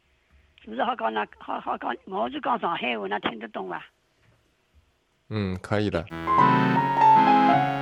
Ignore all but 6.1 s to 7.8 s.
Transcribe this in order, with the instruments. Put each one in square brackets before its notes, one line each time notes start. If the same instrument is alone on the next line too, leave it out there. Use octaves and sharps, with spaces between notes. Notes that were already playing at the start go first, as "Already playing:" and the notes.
Already playing: [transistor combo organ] E2
[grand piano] C6
[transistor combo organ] C3 D#3 F#3 A3 [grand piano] B5
[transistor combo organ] C#3 [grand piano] A#5
[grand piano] A#5
A5
[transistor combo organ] E3 G#3 C4
[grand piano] G#5
F5
[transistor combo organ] C#3 [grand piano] F#5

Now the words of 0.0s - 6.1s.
是不是好讲那好好讲？我是讲上海话，那听得懂吧？嗯，可以的。